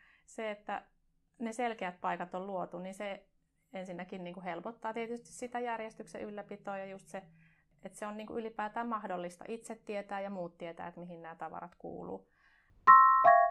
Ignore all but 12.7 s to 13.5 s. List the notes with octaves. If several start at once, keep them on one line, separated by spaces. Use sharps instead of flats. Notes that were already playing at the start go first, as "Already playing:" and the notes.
C6 C#6 E6 A#6
E5 F5 G5 C#6 G#6 A#6